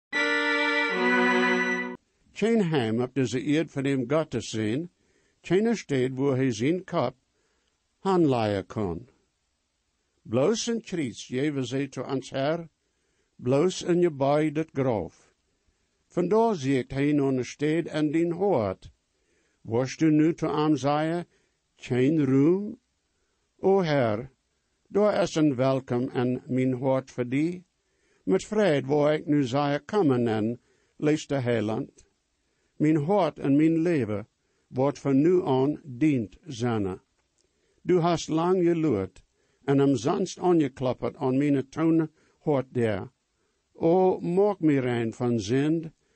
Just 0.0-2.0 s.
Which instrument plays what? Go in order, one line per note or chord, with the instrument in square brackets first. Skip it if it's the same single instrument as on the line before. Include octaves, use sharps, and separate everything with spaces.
[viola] D4 A#4 [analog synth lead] B6
[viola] F#3 B3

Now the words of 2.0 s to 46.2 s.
Geen heim op deze eerd van hem God te zien, geen stad waar hij zijn kop aanleien kon. Bloos een triets jeven zij to ans Herr, bloos in je bij dat groof. Vandaar ziet hij nog een stad en dien hoort. Worst u nu am zeggen, geen roem? O Herr, daar is een welkom en mijn hoort voor die. Met vrede waar ik nu zeggen komen en lees de heiland. Mijn hart en mijn leven wordt van nu aan dient zijn. Du hast lang geluid en am zanst aangeklapperd aan mijn toon hart der. O, maak mij rein van zind,